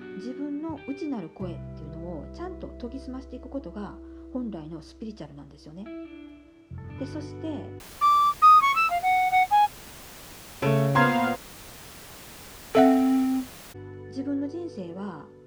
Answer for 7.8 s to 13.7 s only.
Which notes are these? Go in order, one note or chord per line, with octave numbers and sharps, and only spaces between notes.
D6
D#6
C#6
E6
F5
F#5
F#5
G#5
C#3 A3 A4
A#2 B3 C5 F5 A#5 C6 G#6
C4 A4 E5 F#5